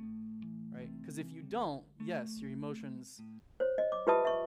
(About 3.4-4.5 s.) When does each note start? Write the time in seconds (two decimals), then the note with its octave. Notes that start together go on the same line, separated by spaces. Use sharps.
3.60 C5 C#5
3.78 D#5
3.92 D6
4.07 F4 G4 B4 E5 A5 D#6
4.25 E5 C#6